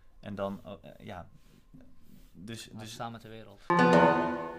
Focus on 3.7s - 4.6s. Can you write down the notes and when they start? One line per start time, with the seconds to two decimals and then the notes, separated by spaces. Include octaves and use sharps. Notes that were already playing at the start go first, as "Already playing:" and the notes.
Already playing: F3
3.79 B3
3.93 E2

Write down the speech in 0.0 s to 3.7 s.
En dan, eh, ja, dus, Dus dus staan met de wereld.